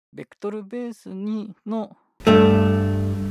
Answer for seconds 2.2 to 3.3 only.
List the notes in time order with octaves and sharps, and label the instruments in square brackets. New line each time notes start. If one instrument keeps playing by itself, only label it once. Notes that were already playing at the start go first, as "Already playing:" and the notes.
[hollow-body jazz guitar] G2 A3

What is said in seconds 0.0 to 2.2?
ベクトルベースにの